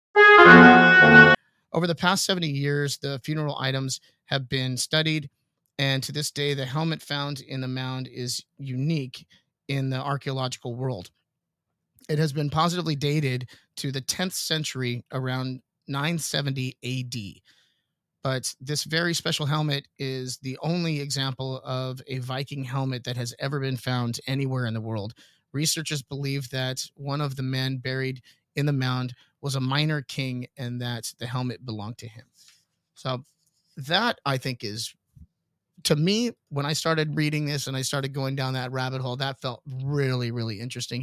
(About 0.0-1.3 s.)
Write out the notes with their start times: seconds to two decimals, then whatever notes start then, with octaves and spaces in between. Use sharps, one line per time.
0.16 G#4
0.38 F4
0.44 F2 F3 B3 F#4
1.01 F2 D#3 A#3